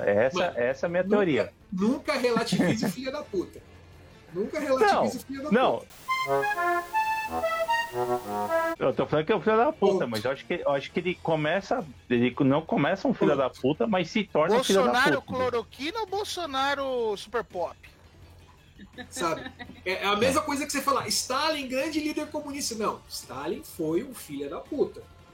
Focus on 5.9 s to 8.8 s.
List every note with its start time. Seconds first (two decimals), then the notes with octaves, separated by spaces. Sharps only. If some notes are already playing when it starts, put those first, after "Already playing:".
6.09 C6
6.25 C#3
6.42 G#5
6.56 F4
6.94 A5
7.26 E2
7.43 E5
7.69 A#5
7.92 B2
8.05 B2
8.22 G#2
8.49 E4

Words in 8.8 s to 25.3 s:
Não, eu tô falando que é um filho da puta, Ponto. mas eu acho, que, eu acho que ele começa. Ele não começa um filho Ponto. da puta, mas se torna Bolsonaro um filho da puta. Bolsonaro cloroquina ou Bolsonaro super pop? Sabe? É a mesma coisa que você falar, Stalin, grande líder comunista. Não, Stalin foi um filho da puta.